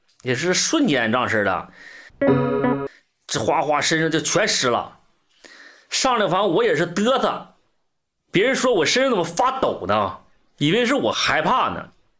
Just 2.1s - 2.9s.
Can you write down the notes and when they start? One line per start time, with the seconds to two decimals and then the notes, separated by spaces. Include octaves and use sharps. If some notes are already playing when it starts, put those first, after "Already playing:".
2.22 C#4
2.27 C#3 B3
2.64 B3